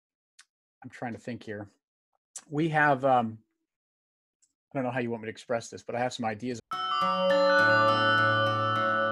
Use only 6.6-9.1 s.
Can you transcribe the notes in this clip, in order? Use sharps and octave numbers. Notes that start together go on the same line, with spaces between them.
F#4 E6
D6
F#3
D4 A6
F#6
A2
D6
B3 E6
A2
F#4
A2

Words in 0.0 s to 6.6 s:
i'm trying to think here. We have um, i don't know how you want me to express this but i have some ideas